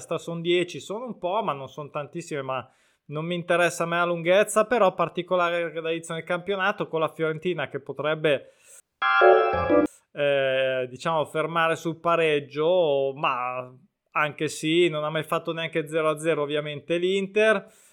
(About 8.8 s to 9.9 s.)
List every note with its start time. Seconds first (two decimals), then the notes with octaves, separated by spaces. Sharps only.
9.02 G5 C6 D6 E6 F6 G#6
9.21 F#4 A4 C#5 D5 F5 G5
9.33 E6
9.53 F2 C5 G#5 D6
9.70 D4 D#4 F4 B4 D5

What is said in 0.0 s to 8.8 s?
sta, sono 10, sono un po', ma non sono tantissime, ma non mi interessa me la lunghezza, però particolare dall'inizio del campionato con la Fiorentina che potrebbe...